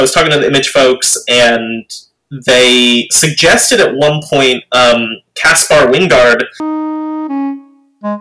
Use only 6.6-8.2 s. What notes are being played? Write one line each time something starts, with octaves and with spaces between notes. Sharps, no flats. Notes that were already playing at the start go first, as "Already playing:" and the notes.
Already playing: D#4
C#4
G#3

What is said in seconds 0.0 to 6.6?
was talking to the image folks, and they suggested at one point um, Caspar Wijngaard,